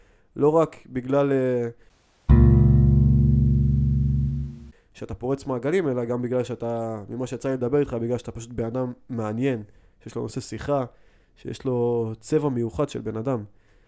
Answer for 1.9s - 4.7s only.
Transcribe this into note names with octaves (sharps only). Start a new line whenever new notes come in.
C#2 A#2